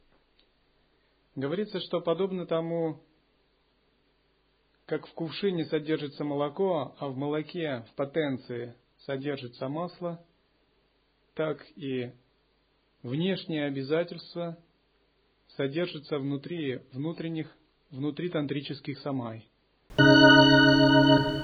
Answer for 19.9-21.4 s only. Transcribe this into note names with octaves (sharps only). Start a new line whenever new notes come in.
C#3 D#4 F#6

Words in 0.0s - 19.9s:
Говорится, что подобно тому, как в кувшине содержится молоко, а в молоке в потенции содержится масло, так и внешние обязательства содержатся внутри внутренних, внутри тантрических самай,